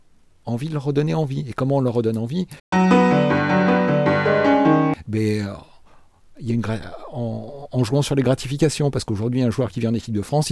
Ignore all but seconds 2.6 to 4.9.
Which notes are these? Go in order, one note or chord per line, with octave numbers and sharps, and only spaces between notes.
F#3
B3
D3
G2
F#3
B3
D3
G2
G#3
C#4
D#3